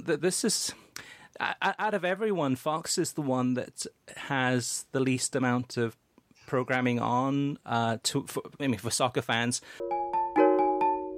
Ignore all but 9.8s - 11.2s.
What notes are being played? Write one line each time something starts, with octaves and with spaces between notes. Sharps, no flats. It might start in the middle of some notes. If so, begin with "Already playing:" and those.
Already playing: F4 A#4 C#5
G#5
A5
D#4 F#4 A#4 C#5 G#5
G#5
A5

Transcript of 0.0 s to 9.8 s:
This is out of everyone, Fox is the one that has the least amount of programming on uh, to for, I mean, for soccer fans.